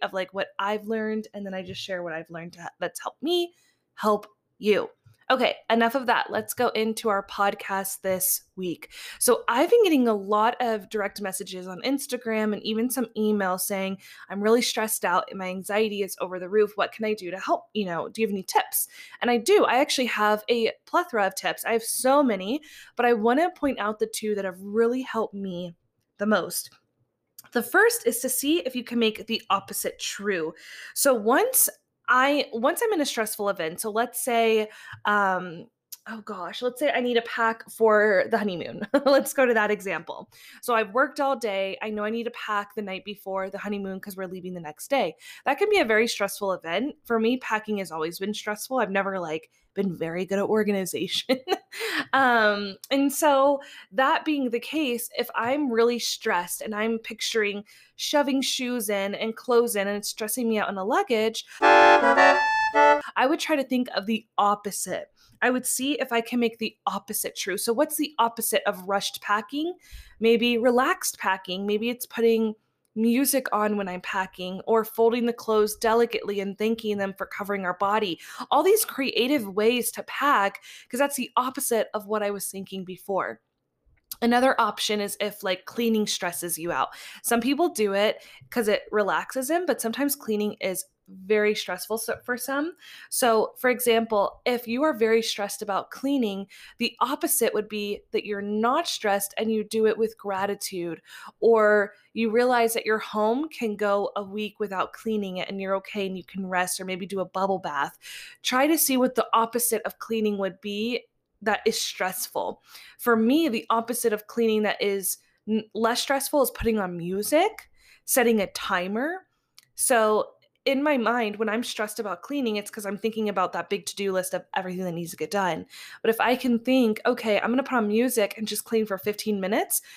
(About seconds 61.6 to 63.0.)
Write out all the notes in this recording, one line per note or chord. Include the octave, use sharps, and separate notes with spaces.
D4 F4 G4 A4 G#5 A5
A#3 C#4 B4
C#4 F#4 D5 E5 A5 A#5
A5
D4 A4 E5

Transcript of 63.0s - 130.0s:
I would try to think of the opposite. I would see if I can make the opposite true. So, what's the opposite of rushed packing? Maybe relaxed packing. Maybe it's putting music on when I'm packing, or folding the clothes delicately and thanking them for covering our body. All these creative ways to pack, because that's the opposite of what I was thinking before. Another option is if like cleaning stresses you out. Some people do it because it relaxes them, but sometimes cleaning is very stressful for some. So, for example, if you are very stressed about cleaning, the opposite would be that you're not stressed and you do it with gratitude, or you realize that your home can go a week without cleaning it and you're okay and you can rest or maybe do a bubble bath. Try to see what the opposite of cleaning would be that is stressful. For me, the opposite of cleaning that is less stressful is putting on music, setting a timer. So, in my mind, when I'm stressed about cleaning, it's because I'm thinking about that big to do list of everything that needs to get done. But if I can think, okay, I'm going to put on music and just clean for 15 minutes,